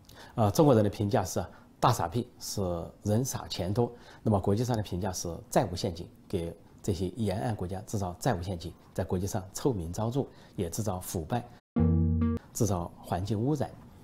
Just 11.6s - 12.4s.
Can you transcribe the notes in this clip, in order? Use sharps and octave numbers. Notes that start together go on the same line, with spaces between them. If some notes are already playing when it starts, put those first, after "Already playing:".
F2 E3 A#3
A#3